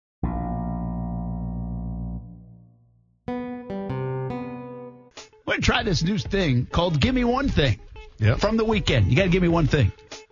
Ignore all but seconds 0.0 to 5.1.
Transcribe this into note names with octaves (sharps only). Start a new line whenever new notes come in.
A#1 B2
B3
G3
C3
B3